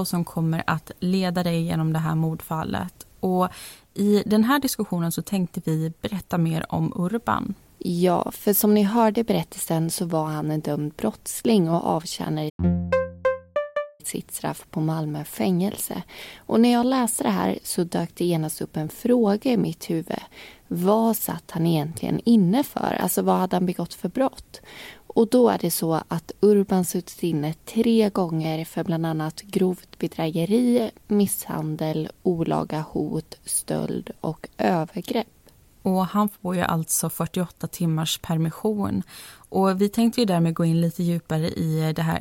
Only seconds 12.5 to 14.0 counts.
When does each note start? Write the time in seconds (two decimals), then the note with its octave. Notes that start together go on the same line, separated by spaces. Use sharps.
12.59 F2 F3
12.92 C5
13.25 C5
13.56 D5
13.76 D5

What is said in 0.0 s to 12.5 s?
som kommer att leda dig genom det här mordfallet. Och i den här diskussionen så tänkte vi berätta mer om Urban. Ja, för som ni hörde i berättelsen så var han en dömd brottsling och avtjänade